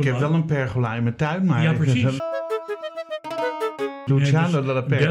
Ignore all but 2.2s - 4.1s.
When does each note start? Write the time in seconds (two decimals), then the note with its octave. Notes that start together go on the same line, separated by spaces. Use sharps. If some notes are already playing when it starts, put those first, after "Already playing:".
Already playing: E4
2.32 C#5
2.50 A4
2.68 G#4
2.82 D#5
2.96 E5
3.10 D#5
3.24 D#4
3.30 E4
3.38 D#4 B4
3.61 A4
3.79 C#4 G#4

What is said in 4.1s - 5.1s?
Luciano Nee, della dus Pergola.